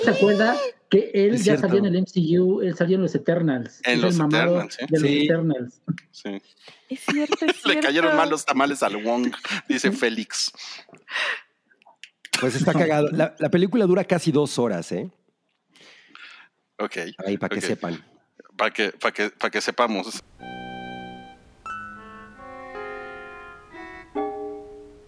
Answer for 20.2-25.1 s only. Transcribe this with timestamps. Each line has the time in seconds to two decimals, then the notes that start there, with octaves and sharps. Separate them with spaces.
20.40 B1 G5
21.66 G#2 E6 F#6
21.97 A3
22.39 C4 F#4 C#5
22.75 F4 G#4
23.71 E4 F#4
24.15 D4 G#4 D#5 G5